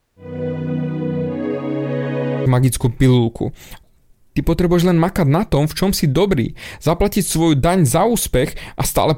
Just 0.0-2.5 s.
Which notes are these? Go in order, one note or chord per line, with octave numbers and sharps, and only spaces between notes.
F#2 D#3 B3 B4
B4
C#3 B3 D#4 G#4 C#5
B4 D#5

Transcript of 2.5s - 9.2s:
magickú pilulku. Ty potrebuješ len makať na tom, v čom si dobrý, zaplatiť svoju daň za úspech a stále